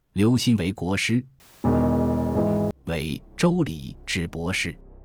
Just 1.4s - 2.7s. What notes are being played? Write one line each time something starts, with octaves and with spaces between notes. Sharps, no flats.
E1 E2 D#3
G#1 G#2 E3 G#3